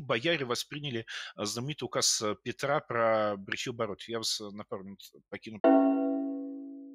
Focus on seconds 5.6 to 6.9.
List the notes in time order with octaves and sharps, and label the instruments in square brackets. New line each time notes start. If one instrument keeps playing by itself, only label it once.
[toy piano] C#4 E4 G4 B4 E5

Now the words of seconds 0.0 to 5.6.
бояре восприняли знаменитый указ Петра про бритье бород? Я вас на пару минут покину,